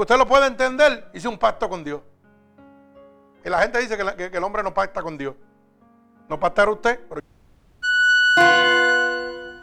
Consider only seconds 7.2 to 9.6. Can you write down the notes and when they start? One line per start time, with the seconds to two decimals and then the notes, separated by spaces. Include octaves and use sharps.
7.83 F#6
8.37 B3 F4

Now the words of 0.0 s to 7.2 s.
usted lo pueda entender, hice un pacto con Dios. Y la gente dice que, el hombre no pacta con Dios. No pactará usted, pero